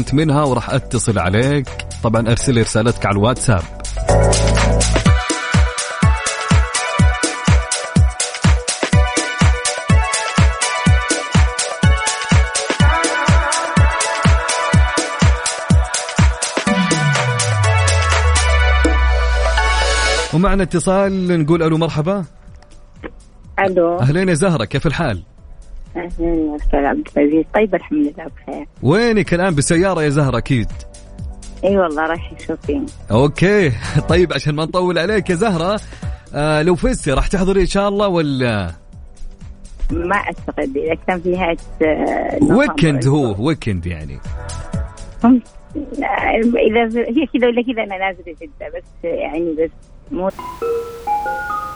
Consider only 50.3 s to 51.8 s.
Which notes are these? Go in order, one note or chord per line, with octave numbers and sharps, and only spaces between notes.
B5
A#4
G#5
C5
D#6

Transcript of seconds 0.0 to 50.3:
أنت منها وراح أتصل عليك. طبعا أرسل لي رسالتك على الواتساب. ومعنا اتصال نقول ألو مرحبا. ألو. أهلين يا زهرة كيف الحال؟ أهلا أستاذ عبد العزيز. طيب الحمد لله بخير. وينك الآن؟ بالسياره يا زهرة أكيد. إي والله رايح shopping. okay. طيب عشان ما نطول عليك يا زهرة آه لو فزتي راح تحضري إن شاء الله ولا؟ ما أعتقد إذا كان في نهايه آه،. weekend هو weekend يعني. هم- إذا هي كذا ولا كذا أنا نازلة جدة بس يعني بس مو